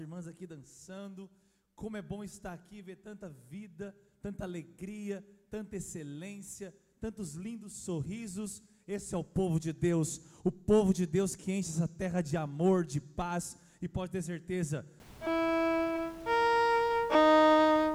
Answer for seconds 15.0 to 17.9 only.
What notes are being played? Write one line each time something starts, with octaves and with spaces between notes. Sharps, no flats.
E4
A#4
D#4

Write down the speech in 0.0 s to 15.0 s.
irmãs aqui dançando. Como é bom estar aqui, ver tanta vida, tanta alegria, tanta excelência, tantos lindos sorrisos esse é o povo de Deus, o povo de Deus que enche essa terra de amor, de paz, e pode ter certeza,